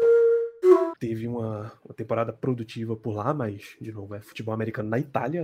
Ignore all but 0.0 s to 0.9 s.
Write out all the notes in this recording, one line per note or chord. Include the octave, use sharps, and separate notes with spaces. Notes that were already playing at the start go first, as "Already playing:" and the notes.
Already playing: A#4
F#4
E4